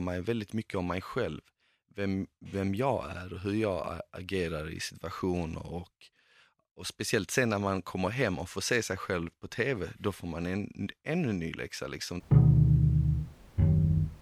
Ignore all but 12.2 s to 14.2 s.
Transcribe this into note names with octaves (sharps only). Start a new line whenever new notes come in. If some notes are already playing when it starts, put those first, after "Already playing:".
D2 B2 D#3
F#1 D#2